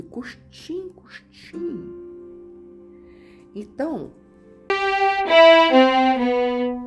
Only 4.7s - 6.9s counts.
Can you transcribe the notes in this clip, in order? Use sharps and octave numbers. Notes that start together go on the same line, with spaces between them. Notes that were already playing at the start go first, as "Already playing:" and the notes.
Already playing: G4
E4
C4
B3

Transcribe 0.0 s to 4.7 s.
curtinho, curtinho. Então,